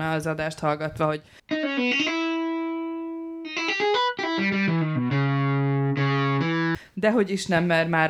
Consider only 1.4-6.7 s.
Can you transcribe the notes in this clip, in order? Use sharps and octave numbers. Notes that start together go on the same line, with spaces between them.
D#4
C#4
B3
C#4
D#4
E4
D#4
E4
G4
G#4
B4
G4
E4
G3
G3
E3
D#3
B2
C#3
C#3
E3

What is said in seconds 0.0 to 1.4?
az adást hallgatva, hogy